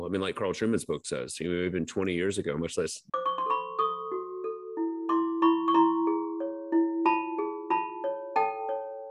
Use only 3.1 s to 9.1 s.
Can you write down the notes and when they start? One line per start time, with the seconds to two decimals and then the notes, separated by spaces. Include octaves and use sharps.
3.14 C5 D6
3.26 C#6
3.38 C6
3.46 A4 B5 C#6
3.79 A4 C#6 D#6
4.11 F#4
4.44 A4
4.77 E4
5.09 E4 C6 D6
5.42 E4 B5 C#6
5.68 C#6
5.74 E4 A#5 C6
6.07 G#4
6.40 C#5
6.72 E4
7.05 F4 A5 B5
7.38 G#4
7.70 F4 A5 B5
8.04 C#5
8.36 A4 G5 A5
8.69 C#5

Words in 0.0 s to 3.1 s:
I mean like carl trueman's book says you know, even 20 years ago much less